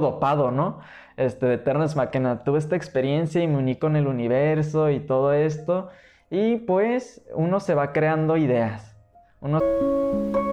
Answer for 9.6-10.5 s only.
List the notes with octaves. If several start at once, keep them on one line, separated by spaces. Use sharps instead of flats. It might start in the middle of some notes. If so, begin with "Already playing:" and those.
Already playing: E4 C#5
C#4
G#3
C#5